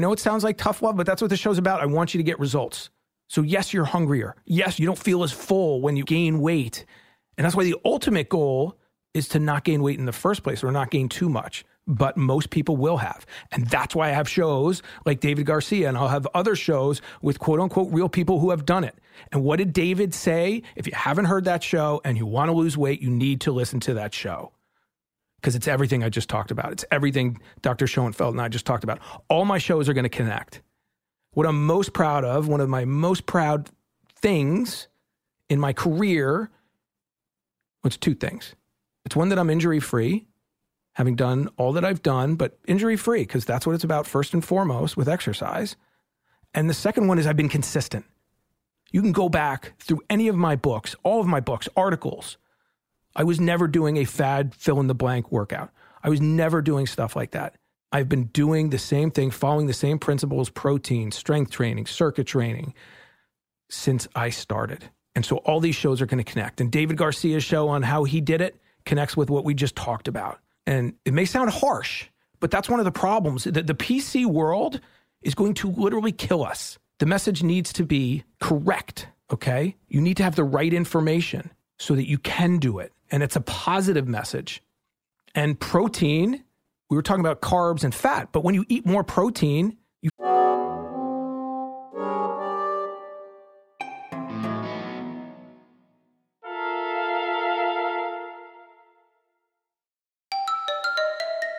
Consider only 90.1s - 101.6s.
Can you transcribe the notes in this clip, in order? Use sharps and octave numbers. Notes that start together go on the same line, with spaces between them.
F#3 B3 C#4 F#4 G#4 D5
E2
C4
G3 C#4 D4 G#4 A#4 C#5
G4 D5
G5
E3 C4
A2
E3 F#3 G#3
B3 D#4
F4 A4 A#4 E5 F5
G5
E6
D5
F6
D#5
E5
A#6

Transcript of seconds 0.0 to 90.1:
know it sounds like tough love, but that's what the show's about. I want you to get results. So, yes, you're hungrier. Yes, you don't feel as full when you gain weight. And that's why the ultimate goal is to not gain weight in the first place or not gain too much. But most people will have. And that's why I have shows like David Garcia, and I'll have other shows with quote unquote real people who have done it. And what did David say? If you haven't heard that show and you want to lose weight, you need to listen to that show because it's everything I just talked about. It's everything Dr. Schoenfeld and I just talked about. All my shows are going to connect. What I'm most proud of, one of my most proud things in my career, it's two things. It's one that I'm injury free, having done all that I've done, but injury free, because that's what it's about first and foremost with exercise. And the second one is I've been consistent. You can go back through any of my books, all of my books, articles. I was never doing a fad fill in the blank workout. I was never doing stuff like that. I've been doing the same thing, following the same principles protein, strength training, circuit training since I started. And so all these shows are going to connect. And David Garcia's show on how he did it connects with what we just talked about. And it may sound harsh, but that's one of the problems. The, the PC world is going to literally kill us. The message needs to be correct, okay? You need to have the right information so that you can do it. And it's a positive message. And protein, we were talking about carbs and fat, but when you eat more protein, you